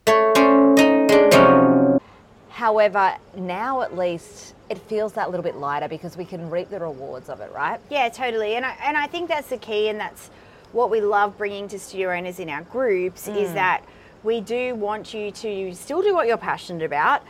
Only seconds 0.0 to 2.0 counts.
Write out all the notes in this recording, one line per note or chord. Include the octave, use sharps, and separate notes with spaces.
A3 C#5
C#4 C5 D5
D#4 D#5
G#3 D4
C3 F3 F#3 C#4 D#4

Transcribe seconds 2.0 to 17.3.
However, now at least it feels that little bit lighter because we can reap the rewards of it, right? Yeah, totally. And I, and I think that's the key, and that's what we love bringing to studio owners in our groups Mm. is that we do want you to still do what you're passionate about.